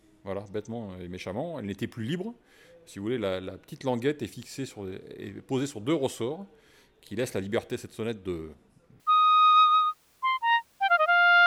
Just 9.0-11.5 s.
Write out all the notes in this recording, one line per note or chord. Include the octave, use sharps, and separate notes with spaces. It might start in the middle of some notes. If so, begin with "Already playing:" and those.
D#6
C6
A#5
G5
F5
D#5
F5